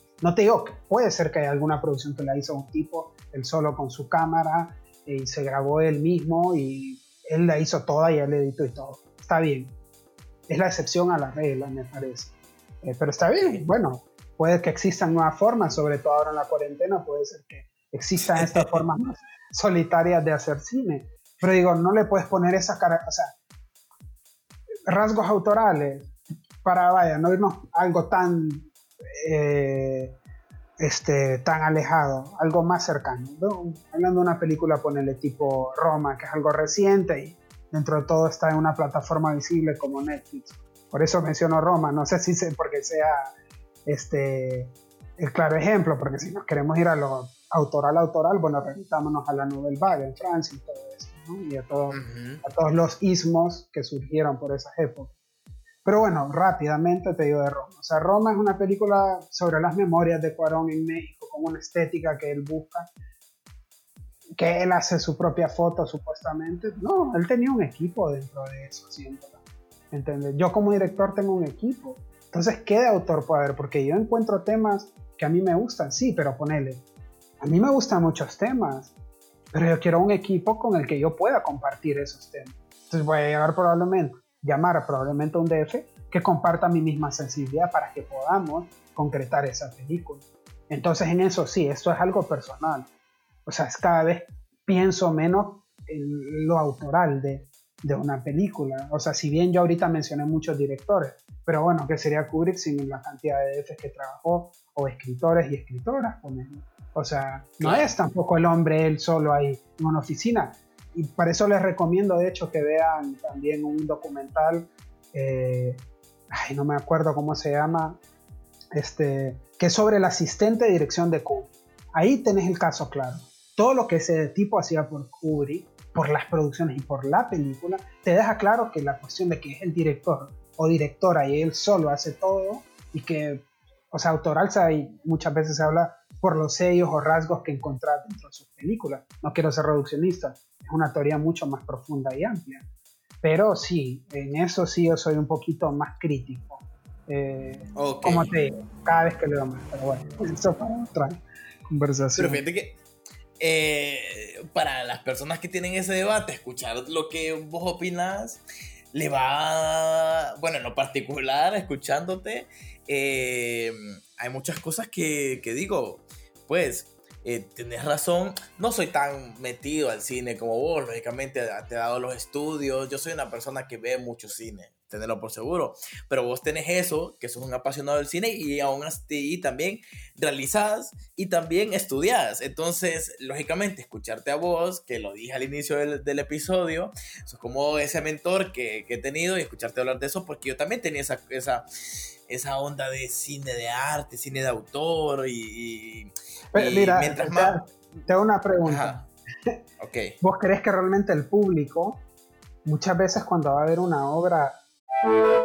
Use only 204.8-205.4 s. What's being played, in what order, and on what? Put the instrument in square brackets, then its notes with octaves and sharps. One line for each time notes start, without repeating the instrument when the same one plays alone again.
[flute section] E5 G5
[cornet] A3 [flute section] E4
[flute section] B4 E5 B5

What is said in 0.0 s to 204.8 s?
No te digo que puede ser que haya alguna producción que la hizo un tipo, él solo con su cámara, y se grabó él mismo y él la hizo toda y él editó y todo. Está bien. Es la excepción a la regla, me parece. Eh, pero está bien, bueno, puede que existan nuevas formas, sobre todo ahora en la cuarentena, puede ser que existan estas formas más solitarias de hacer cine. Pero digo, no le puedes poner esa cara, o sea, rasgos autorales para, vaya, no irnos algo tan, eh, este, tan alejado, algo más cercano. ¿no? Hablando de una película, ponele tipo Roma, que es algo reciente y dentro de todo está en una plataforma visible como Netflix. Por eso menciono Roma, no sé si sé porque sea este, el claro ejemplo, porque si nos queremos ir a lo autoral, autoral, bueno, remitámonos a la Nouvelle Vague en Francia y todo eso, ¿no? y a, todo, Ujú. a todos los ismos que surgieron por esas épocas. Pero bueno, rápidamente te digo de Roma. O sea, Roma es una película sobre las memorias de Cuarón en México, con una estética que él busca, que él hace su propia foto supuestamente. No, él tenía un equipo dentro de eso, haciéndola. ¿Entendés? Yo como director tengo un equipo. Entonces, ¿qué de autor puede haber? Porque yo encuentro temas que a mí me gustan, sí, pero ponele. A mí me gustan muchos temas, pero yo quiero un equipo con el que yo pueda compartir esos temas. Entonces voy a llegar probablemente, llamar probablemente a un DF que comparta mi misma sensibilidad para que podamos concretar esa película. Entonces en eso sí, esto es algo personal. O sea, es cada vez pienso menos en lo autoral de, de una película. O sea, si bien yo ahorita mencioné muchos directores, pero bueno, ¿qué sería Kubrick sin la cantidad de DFs que trabajó o escritores y escritoras? O sea, no es tampoco el hombre él solo ahí en una oficina. Y para eso les recomiendo, de hecho, que vean también un documental, eh, ay, no me acuerdo cómo se llama, este, que es sobre el asistente de dirección de Kubrick. Ahí tenés el caso claro. Todo lo que ese tipo hacía por Kubrick, por las producciones y por la película, te deja claro que la cuestión de que es el director o directora y él solo hace todo y que, o sea, autoral y muchas veces se habla por los sellos o rasgos que encontrar dentro de sus películas. No quiero ser reduccionista, es una teoría mucho más profunda y amplia. Pero sí, en eso sí yo soy un poquito más crítico. Eh, Como te digo, cada vez que leo más. Pero bueno, eso para otra conversación. Pero fíjate que eh, para las personas que tienen ese debate, escuchar lo que vos opinas le va, bueno, en lo particular, escuchándote, eh, hay muchas cosas que, digo, pues, eh, tenés razón, no soy tan metido al cine como vos, lógicamente te he dado los estudios, yo soy una persona que ve mucho cine, tenerlo por seguro. Pero vos tenés eso, que sos un apasionado del cine y aún así también realizás y también estudiás. Entonces, lógicamente, escucharte a vos, que lo dije al inicio del, del episodio, sos como ese mentor que, que, he tenido y escucharte hablar de eso, porque yo también tenía esa, esa, esa onda de cine de arte, cine de autor y... mira, mientras más... Te hago una pregunta. Okay. ¿Vos crees que realmente el público, muchas veces cuando va a ver una obra,